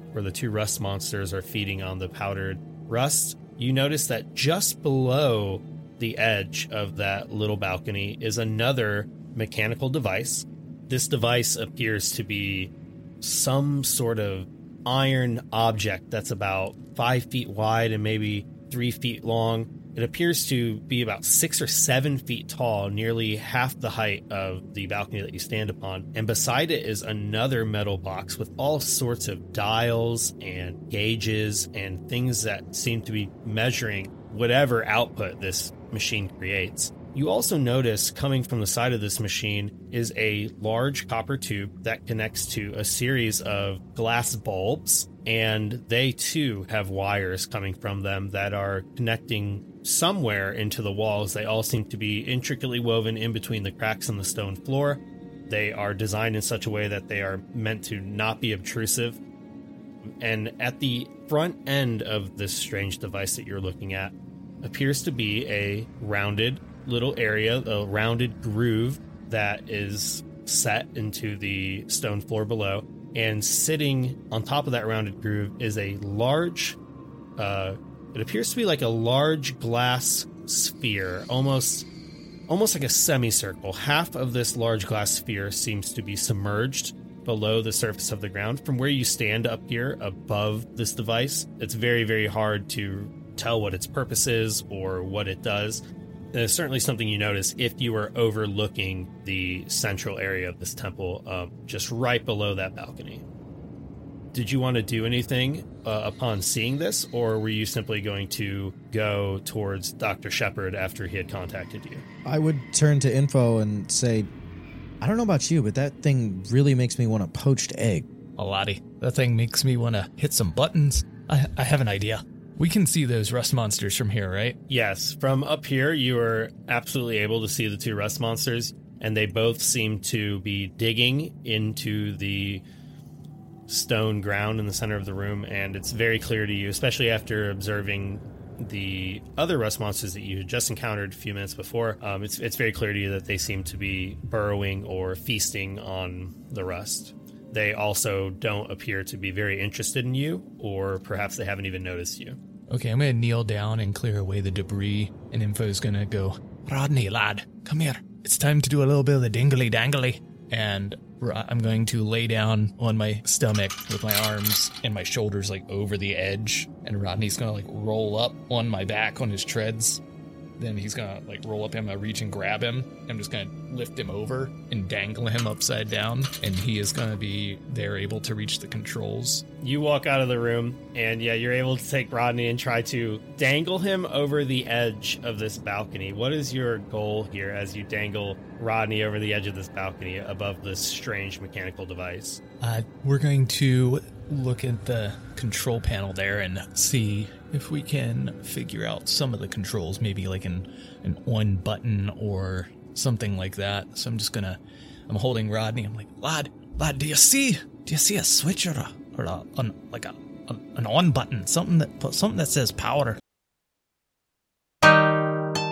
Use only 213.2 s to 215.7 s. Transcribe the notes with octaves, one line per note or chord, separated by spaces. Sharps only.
D#3 G3 D#4 G4
A5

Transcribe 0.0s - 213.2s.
where the two rust monsters are feeding on the powdered rust, you notice that just below the edge of that little balcony is another mechanical device. This device appears to be some sort of iron object that's about five feet wide and maybe three feet long. It appears to be about six or seven feet tall, nearly half the height of the balcony that you stand upon. And beside it is another metal box with all sorts of dials and gauges and things that seem to be measuring whatever output this machine creates. You also notice coming from the side of this machine is a large copper tube that connects to a series of glass bulbs, and they too have wires coming from them that are connecting somewhere into the walls. They all seem to be intricately woven in between the cracks in the stone floor. They are designed in such a way that they are meant to not be obtrusive. And at the front end of this strange device that you're looking at appears to be a rounded little area, a rounded groove that is set into the stone floor below. And sitting on top of that rounded groove is a large, uh, it appears to be like a large glass sphere, almost, almost like a semicircle. Half of this large glass sphere seems to be submerged below the surface of the ground. From where you stand up here above this device, it's very, very hard to tell what its purpose is or what it does. It's certainly something you notice if you are overlooking the central area of this temple, um, just right below that balcony. Did you want to do anything uh, upon seeing this, or were you simply going to go towards Dr. Shepard after he had contacted you? I would turn to info and say, I don't know about you, but that thing really makes me want a poached egg. A lottie. That thing makes me want to hit some buttons. I, I have an idea. We can see those rust monsters from here, right? Yes, from up here, you are absolutely able to see the two rust monsters, and they both seem to be digging into the stone ground in the center of the room. And it's very clear to you, especially after observing the other rust monsters that you just encountered a few minutes before. Um, it's it's very clear to you that they seem to be burrowing or feasting on the rust. They also don't appear to be very interested in you, or perhaps they haven't even noticed you. Okay, I'm gonna kneel down and clear away the debris, and Info's gonna go, Rodney, lad, come here. It's time to do a little bit of the dingly dangly. And Uh, I'm going to lay down on my stomach with my arms and my shoulders like over the edge, and Rodney's gonna like roll up on my back on his treads, then he's gonna like roll up him, uh, reach and grab him. I'm just gonna lift him over and dangle him upside down, and he is gonna be there able to reach the controls. You walk out of the room, and yeah, you're able to take Rodney and try to dangle him over the edge of this balcony. What is your goal here as you dangle Rodney over the edge of this balcony above this strange mechanical device? Uh, we're going to look at the control panel there and see if we can figure out some of the controls, maybe like an an on button or something like that. So I'm just gonna, I'm holding Rodney. I'm like, lad, lad, do you see, do you see a switch or a or a on, like a, a an on button, something that something that says power.